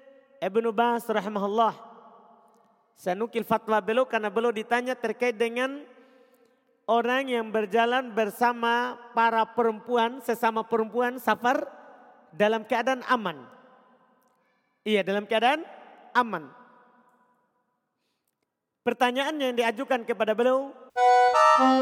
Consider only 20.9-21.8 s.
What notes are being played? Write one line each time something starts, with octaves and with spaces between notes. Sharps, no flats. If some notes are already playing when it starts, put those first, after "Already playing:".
B4 F#5
D#5 A5 A#5 D6 E6
C4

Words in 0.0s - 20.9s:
Ibnu Bas rahimahullah saya nukil fatwa beliau karena beliau ditanya terkait dengan orang yang berjalan bersama para perempuan, sesama perempuan safar dalam keadaan aman. Iya, dalam keadaan aman. Pertanyaan yang diajukan kepada beliau,